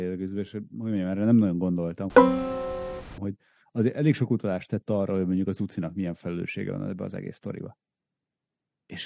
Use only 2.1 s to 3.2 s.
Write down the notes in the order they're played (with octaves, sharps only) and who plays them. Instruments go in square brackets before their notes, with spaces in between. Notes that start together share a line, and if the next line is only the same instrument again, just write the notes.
[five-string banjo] F#3 C4 [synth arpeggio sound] B4 B5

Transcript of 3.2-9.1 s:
hogy azért elég sok utalást tett arra, hogy mondjuk az Ucinak milyen felelőssége van ebbe az egész sztoriba. És